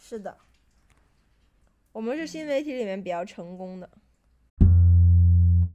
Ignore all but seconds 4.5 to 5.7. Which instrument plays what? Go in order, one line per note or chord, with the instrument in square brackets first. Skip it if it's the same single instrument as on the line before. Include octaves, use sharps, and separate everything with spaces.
[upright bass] F2